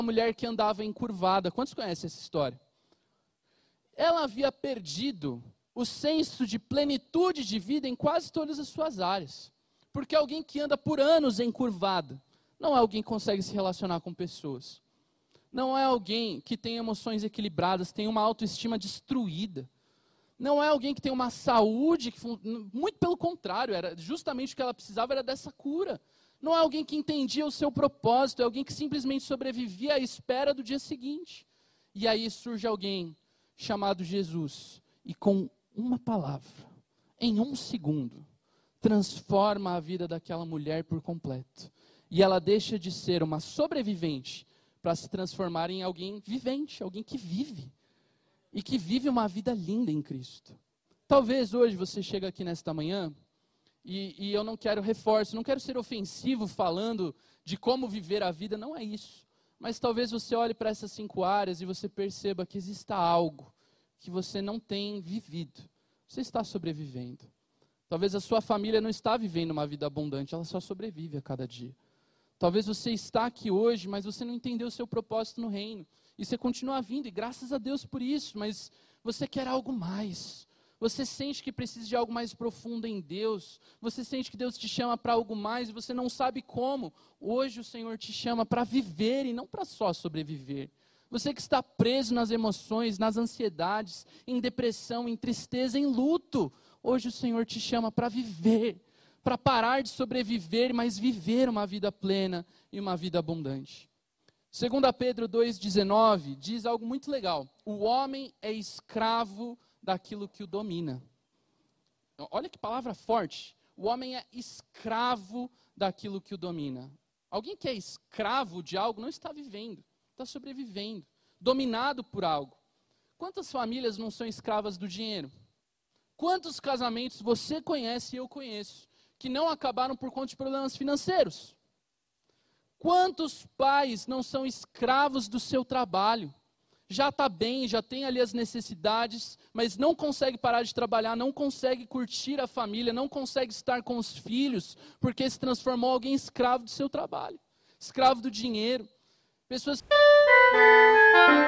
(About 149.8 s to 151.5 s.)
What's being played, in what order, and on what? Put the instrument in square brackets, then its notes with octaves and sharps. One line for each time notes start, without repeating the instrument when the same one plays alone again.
[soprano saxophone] D5
[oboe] B4 [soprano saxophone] C5
[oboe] B3 [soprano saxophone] A4
[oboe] G#5
F4
[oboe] C4 [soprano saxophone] D4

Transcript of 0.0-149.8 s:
mulher que andava encurvada. Quantos conhecem essa história? Ela havia perdido o senso de plenitude de vida em quase todas as suas áreas. Porque alguém que anda por anos encurvada não é alguém que consegue se relacionar com pessoas. Não é alguém que tem emoções equilibradas, tem uma autoestima destruída não é alguém que tem uma saúde, que, muito pelo contrário, era justamente o que ela precisava era dessa cura. Não é alguém que entendia o seu propósito, é alguém que simplesmente sobrevivia à espera do dia seguinte. E aí surge alguém chamado Jesus, e com uma palavra, em um segundo, transforma a vida daquela mulher por completo. E ela deixa de ser uma sobrevivente para se transformar em alguém vivente, alguém que vive. E que vive uma vida linda em Cristo. Talvez hoje você chegue aqui nesta manhã e, e, eu não quero reforço, não quero ser ofensivo falando de como viver a vida, não é isso. Mas talvez você olhe para essas cinco áreas e você perceba que exista algo que você não tem vivido. Você está sobrevivendo. Talvez a sua família não está vivendo uma vida abundante, ela só sobrevive a cada dia. Talvez você está aqui hoje, mas você não entendeu o seu propósito no reino. E você continua vindo, e graças a Deus por isso, mas você quer algo mais. Você sente que precisa de algo mais profundo em Deus. Você sente que Deus te chama para algo mais e você não sabe como. Hoje o Senhor te chama para viver e não para só sobreviver. Você que está preso nas emoções, nas ansiedades, em depressão, em tristeza, em luto. Hoje o Senhor te chama para viver, para parar de sobreviver, mas viver uma vida plena e uma vida abundante. 2 Pedro 2,19 diz algo muito legal. O homem é escravo daquilo que o domina. Olha que palavra forte. O homem é escravo daquilo que o domina. Alguém que é escravo de algo não está vivendo, está sobrevivendo, dominado por algo. Quantas famílias não são escravas do dinheiro? Quantos casamentos você conhece e eu conheço que não acabaram por conta de problemas financeiros? Quantos pais não são escravos do seu trabalho? já está bem, já tem ali as necessidades, mas não consegue parar de trabalhar, não consegue curtir a família, não consegue estar com os filhos, porque se transformou alguém escravo do seu trabalho, escravo do dinheiro. Pessoas